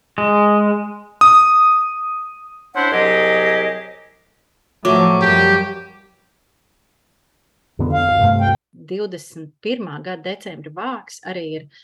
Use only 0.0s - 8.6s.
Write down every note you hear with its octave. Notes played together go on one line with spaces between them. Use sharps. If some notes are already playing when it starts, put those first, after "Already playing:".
G#3
D#6
C#4 D4 E4 C5 F#5
C2 F#3 G4 G#4 D#5
A2 F3 F#3 A3 C#6 D6
F#2 F3 G3 G4
F2 D3 B3
F5
E1 F2
G2 C3 A3
D2 G5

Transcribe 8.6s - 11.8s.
21. gada decembra vāks arī ir